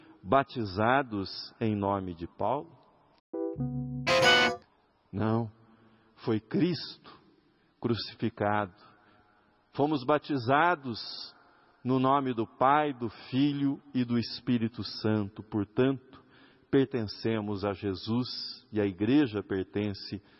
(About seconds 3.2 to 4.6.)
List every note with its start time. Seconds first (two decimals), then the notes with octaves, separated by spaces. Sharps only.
3.34 E4 G4 B4
3.56 C2 C#3 B3
4.08 F3 C4 E4 G#4
4.22 D#2 F3 F#4 B4 F5 F#5 G#5 D6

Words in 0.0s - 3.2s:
batizados em nome de Paulo?